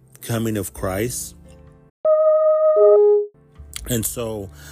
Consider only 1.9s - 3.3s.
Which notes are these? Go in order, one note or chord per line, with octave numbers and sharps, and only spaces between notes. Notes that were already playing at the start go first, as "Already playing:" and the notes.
D#5
G#4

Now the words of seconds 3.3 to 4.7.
And so,